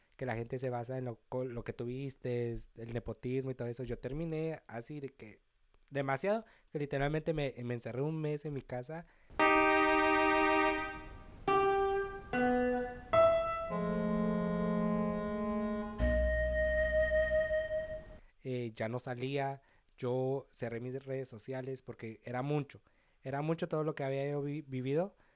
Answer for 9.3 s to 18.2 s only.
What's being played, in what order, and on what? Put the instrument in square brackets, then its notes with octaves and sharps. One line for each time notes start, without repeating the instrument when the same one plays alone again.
[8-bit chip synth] D#4 G4
[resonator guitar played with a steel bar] G4
B3
[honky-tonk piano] E5
[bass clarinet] F3 [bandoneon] G#3 [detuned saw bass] A3
[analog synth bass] B1 [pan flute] D#5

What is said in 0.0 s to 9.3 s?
que la gente se basa en lo, lo que tuviste, el nepotismo y todo eso, yo terminé así de que demasiado, que literalmente me, me encerré un mes en mi casa,